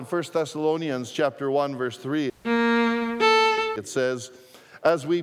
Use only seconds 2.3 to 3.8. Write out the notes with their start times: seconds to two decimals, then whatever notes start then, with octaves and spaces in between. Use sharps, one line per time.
2.45 A#3
3.20 A4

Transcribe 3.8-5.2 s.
it says, As we